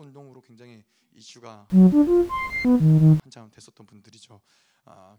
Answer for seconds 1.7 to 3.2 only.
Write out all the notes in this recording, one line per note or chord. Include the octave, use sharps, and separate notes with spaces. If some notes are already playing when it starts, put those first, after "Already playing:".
F#3
D4
F4
C6
C7
B3
D#3
D#3